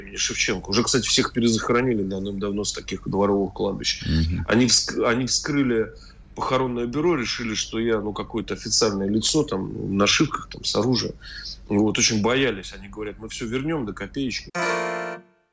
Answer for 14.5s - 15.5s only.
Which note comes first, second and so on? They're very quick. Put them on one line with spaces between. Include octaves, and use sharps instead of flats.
F3 E4 D4 A#3 A3